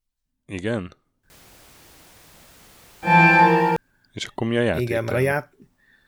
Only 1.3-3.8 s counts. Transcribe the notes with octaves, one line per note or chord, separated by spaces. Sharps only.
E3 F3 G5 A5
A#4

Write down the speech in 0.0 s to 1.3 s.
Igen?